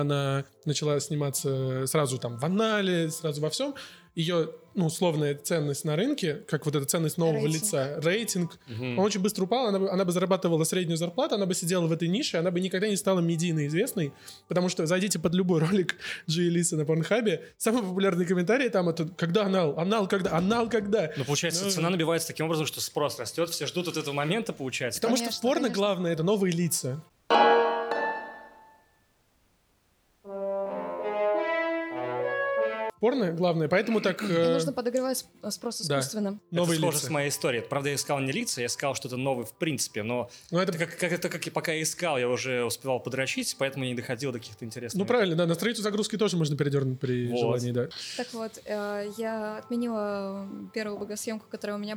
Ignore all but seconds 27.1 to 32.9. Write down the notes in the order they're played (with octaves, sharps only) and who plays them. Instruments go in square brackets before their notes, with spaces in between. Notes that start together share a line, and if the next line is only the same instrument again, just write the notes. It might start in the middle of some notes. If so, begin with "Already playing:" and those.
[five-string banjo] A#3 F#4 E5 G#5
A5
[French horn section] G3
F2
G#3
E4
B2
C#5
A3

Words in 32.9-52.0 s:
Порно главное, поэтому так... Э... нужно подогревать спрос искусственно. Да. Новые это схоже лица. с моей историей. Правда, я искал не лица, я искал что-то новое в принципе, но ну, это... Как, как, это как и пока я искал, я уже успевал подрочить, поэтому не доходил до каких-то интересных. Ну, правильно, да, на страницу загрузки тоже можно передернуть при вот. желании, да. Так вот, э, я отменила первую богосъемку, которая у меня